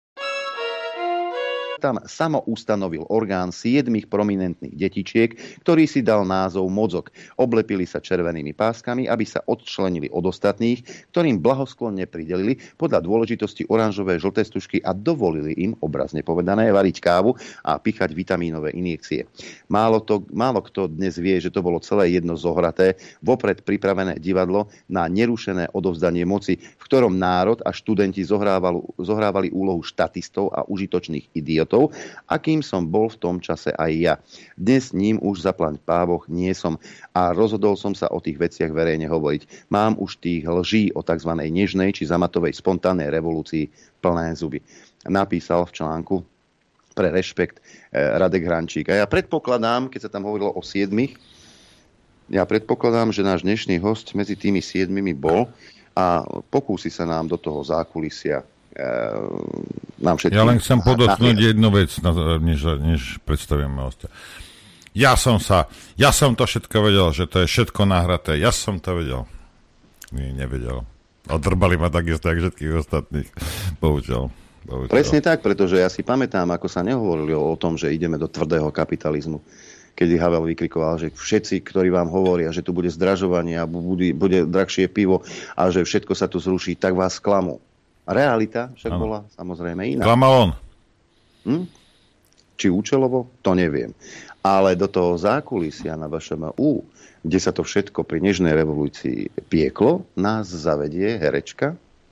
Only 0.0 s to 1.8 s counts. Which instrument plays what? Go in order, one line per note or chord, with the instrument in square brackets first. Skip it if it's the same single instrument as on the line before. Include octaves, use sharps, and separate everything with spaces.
[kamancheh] C#5 E6
A#4 E5
F4
B4 C#5